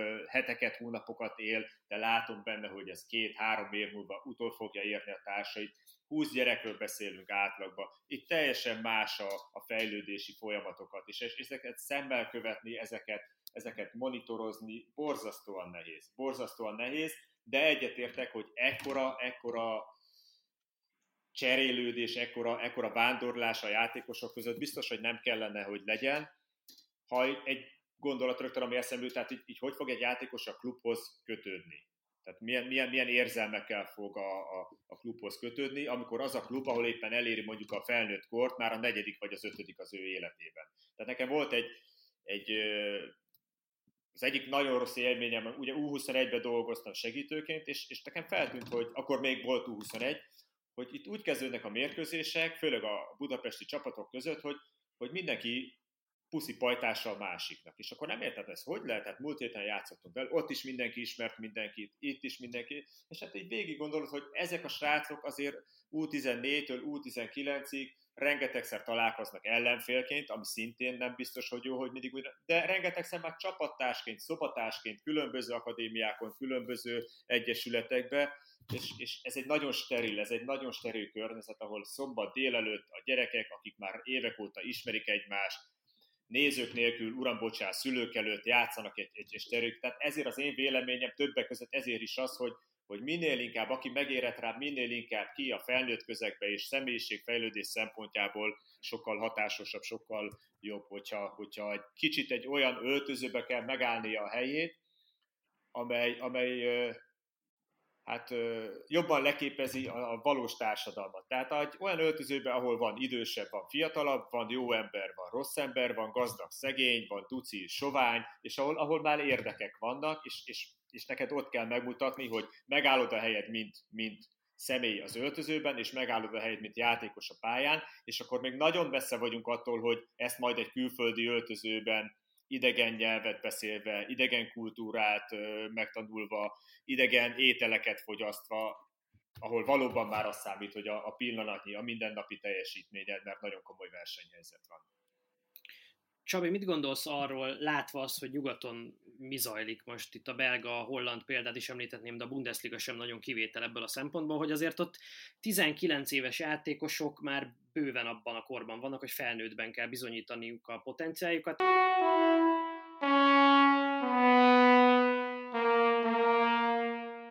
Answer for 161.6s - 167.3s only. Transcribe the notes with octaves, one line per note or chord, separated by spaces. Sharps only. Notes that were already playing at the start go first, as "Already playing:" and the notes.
Already playing: F#4
E4
C#4
B3
A#3
A#3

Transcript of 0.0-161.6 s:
heteket, hónapokat él, de látom benne, hogy ez két-három év múlva utol fogja érni a társait. 20 gyerekről beszélünk átlagban. Itt teljesen más a, a fejlődési folyamatokat, és ezeket szemmel követni, ezeket, ezeket monitorozni borzasztóan nehéz. Borzasztóan nehéz, de egyetértek, hogy ekkora, ekkora cserélődés, ekkora, ekkora vándorlás a játékosok között biztos, hogy nem kellene, hogy legyen. Ha egy gondolat rögtön, ami eszembe jut, tehát így, így hogy fog egy játékos a klubhoz kötődni. Tehát milyen, milyen, milyen érzelmekkel fog a, a, a klubhoz kötődni, amikor az a klub, ahol éppen eléri mondjuk a felnőtt kort, már a negyedik vagy az ötödik az ő életében. Tehát nekem volt egy, egy az egyik nagyon rossz élményem, ugye U21-ben dolgoztam segítőként, és, és nekem feltűnt, hogy akkor még volt U21, hogy itt úgy kezdődnek a mérkőzések, főleg a budapesti csapatok között, hogy, hogy mindenki puszi pajtással a másiknak. És akkor nem érted ez, hogy lehet? Tehát múlt héten játszottunk vele, ott is mindenki ismert mindenkit, itt is mindenki, és hát így végig gondolod, hogy ezek a srácok azért U14-től U19-ig rengetegszer találkoznak ellenfélként, ami szintén nem biztos, hogy jó, hogy mindig újra, de rengetegszer már csapattársként, szobatásként, különböző akadémiákon, különböző egyesületekbe, és, és ez egy nagyon steril, ez egy nagyon steril környezet, ahol szombat délelőtt a gyerekek, akik már évek óta ismerik egymást, nézők nélkül, uram, bocsánat, szülők előtt játszanak egy, egy, egy sterük. Tehát ezért az én véleményem többek között ezért is az, hogy, hogy minél inkább, aki megérett rá, minél inkább ki a felnőtt közegbe és személyiségfejlődés szempontjából sokkal hatásosabb, sokkal jobb, hogyha, hogyha egy kicsit egy olyan öltözőbe kell megállnia a helyét, amely, amely hát jobban leképezi a, valós társadalmat. Tehát egy olyan öltözőben, ahol van idősebb, van fiatalabb, van jó ember, van rossz ember, van gazdag, szegény, van duci, sovány, és ahol, ahol már érdekek vannak, és, és, és neked ott kell megmutatni, hogy megállod a helyed, mint, mint személy az öltözőben, és megállod a helyed, mint játékos a pályán, és akkor még nagyon messze vagyunk attól, hogy ezt majd egy külföldi öltözőben idegen nyelvet beszélve, idegen kultúrát megtanulva, idegen ételeket fogyasztva, ahol valóban már az számít, hogy a, a pillanatnyi, a mindennapi teljesítményed, mert nagyon komoly versenyhelyzet van. Csabi, mit gondolsz arról, látva azt, hogy nyugaton mi zajlik most itt a belga, a holland példát is említetném, de a Bundesliga sem nagyon kivétel ebből a szempontból, hogy azért ott 19 éves játékosok már bőven abban a korban vannak, hogy felnőttben kell bizonyítaniuk a potenciáljukat,